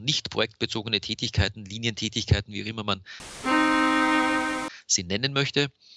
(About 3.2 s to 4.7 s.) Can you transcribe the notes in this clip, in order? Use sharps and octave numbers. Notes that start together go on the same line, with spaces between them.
C4 D#4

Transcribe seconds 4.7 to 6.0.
sie nennen möchte.